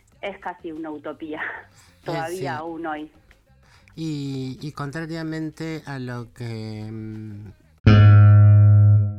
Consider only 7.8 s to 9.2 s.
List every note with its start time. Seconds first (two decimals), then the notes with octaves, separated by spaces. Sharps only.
7.87 G#2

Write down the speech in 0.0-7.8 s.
es casi una utopía, todavía sí. aún hoy. Y, y contrariamente a lo que...